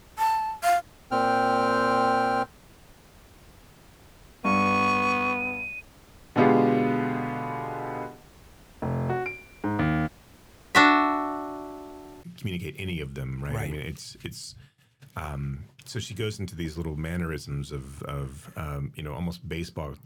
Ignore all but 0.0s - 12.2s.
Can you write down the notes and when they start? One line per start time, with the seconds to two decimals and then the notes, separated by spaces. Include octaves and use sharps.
0.19 A5
0.64 F5
1.11 A#2 C4 G5 F6
4.45 G2 B3 C#6 D#7
6.36 B2 D3 G#3 B3 F4 G4
8.82 F1
9.10 F#4
9.26 D7
9.64 G#2
9.79 D#2
10.75 D4 F#4 E5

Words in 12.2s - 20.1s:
communicate any of them, right? I mean, it's it's. Um, so she goes into these little mannerisms of of um, you know almost baseball